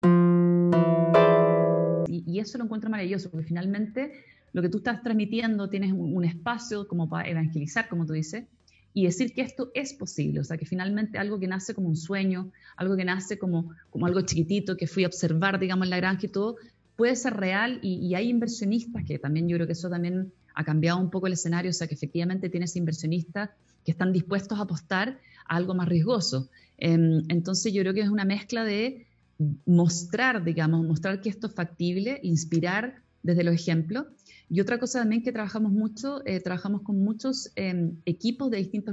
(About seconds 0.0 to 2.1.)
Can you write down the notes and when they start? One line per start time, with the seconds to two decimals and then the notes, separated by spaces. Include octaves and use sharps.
0.03 F3
0.72 E3
1.14 G#4 B4 C5 D5 E5 D6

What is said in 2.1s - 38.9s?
Y, eso lo encuentro maravilloso, porque finalmente lo que tú estás transmitiendo, tienes un, espacio como para evangelizar, como tú dices, y decir que esto es posible. O sea, que finalmente algo que nace como un sueño, algo que nace como, como algo chiquitito que fui a observar, digamos, en la granja y todo, puede ser real y, y hay inversionistas que también yo creo que eso también ha cambiado un poco el escenario, o sea que efectivamente tienes inversionistas que están dispuestos a apostar a algo más riesgoso. Em, entonces yo creo que es una mezcla de mostrar, digamos, mostrar que esto es factible, inspirar desde los ejemplos. Y otra cosa también que trabajamos mucho, eh, trabajamos con muchos em, equipos de distintas